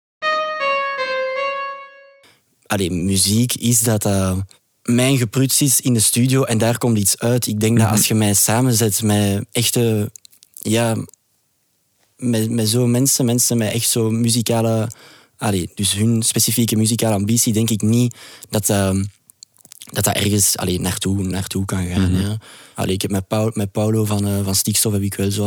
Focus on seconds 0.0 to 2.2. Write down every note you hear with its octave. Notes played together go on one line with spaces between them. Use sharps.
D#5
C#5
C5
C#5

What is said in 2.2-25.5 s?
allee, muziek is dat dat mijn gepruts is in de studio en daar komt iets uit. Ik denk dat als je mij samenzet met echte... Ja, met, met zo mensen, mensen met echt zo muzikale... Allee, dus hun specifieke muzikale ambitie, denk ik niet dat dat, dat, dat ergens allee, naartoe, naartoe kan gaan. ja. Allee, ik heb met, Paul, met Paulo van, eh, van Stikstof heb ik wel zo